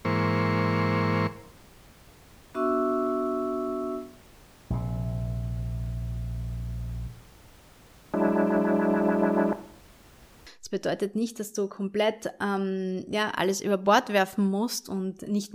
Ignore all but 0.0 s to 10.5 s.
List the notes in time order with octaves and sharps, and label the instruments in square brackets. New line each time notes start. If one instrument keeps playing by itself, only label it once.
[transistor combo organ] G#2 E3 A#3 C5 C#6
[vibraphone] B3 D4 F#4 E5 C#6 E6
[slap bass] A#1 C3
[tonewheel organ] F#3 G#3 D4 E4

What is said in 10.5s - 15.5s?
Das bedeutet nicht, dass du komplett ähm, ja alles über Bord werfen musst und nicht